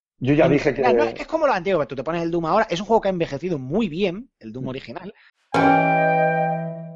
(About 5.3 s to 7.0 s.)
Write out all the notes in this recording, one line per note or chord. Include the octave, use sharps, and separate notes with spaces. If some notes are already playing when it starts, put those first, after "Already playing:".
E3 C#4 G4 D#5 G5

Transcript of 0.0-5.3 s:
Yo ya dije que. no, es que es como lo antiguo, tú te pones el Doom ahora. Es un juego que ha envejecido muy bien, el Mm. Doom original,